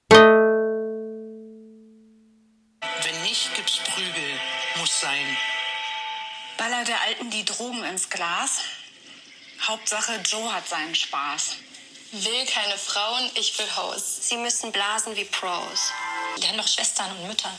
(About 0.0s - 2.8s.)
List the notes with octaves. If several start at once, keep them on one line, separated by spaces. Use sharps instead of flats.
A3 D#5